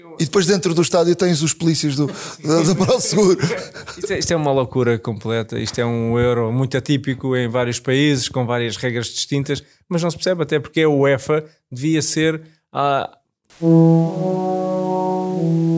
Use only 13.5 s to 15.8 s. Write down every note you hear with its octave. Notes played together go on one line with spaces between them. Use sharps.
E3
D#3 F#3
E3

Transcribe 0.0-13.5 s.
E depois dentro do estádio tens os polícias do, da, da ProSeguro. Isto é, isto é uma loucura completa. Isto é um euro muito atípico em vários países, com várias regras distintas, mas não se percebe até porque a UEFA devia ser ah,